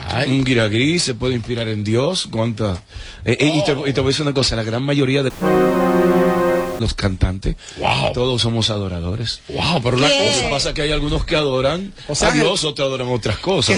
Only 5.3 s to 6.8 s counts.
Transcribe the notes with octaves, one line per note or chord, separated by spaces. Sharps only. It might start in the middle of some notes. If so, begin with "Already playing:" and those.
D#3 F#3 C4 F#4 C5 D#5
F3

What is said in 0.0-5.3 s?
un guira gris, se puede inspirar en Dios. Cuánta, eh, eh, y, te, y te voy a decir una cosa, la gran mayoría de